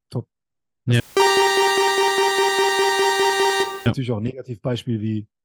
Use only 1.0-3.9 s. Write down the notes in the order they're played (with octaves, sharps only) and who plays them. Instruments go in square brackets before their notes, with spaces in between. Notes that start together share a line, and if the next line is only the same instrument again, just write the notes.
[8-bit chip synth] G4 A#5